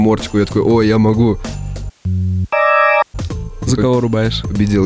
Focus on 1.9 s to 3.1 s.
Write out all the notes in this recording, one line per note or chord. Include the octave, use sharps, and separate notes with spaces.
F#2
D5 D#5 G#5 A#5 D6 E6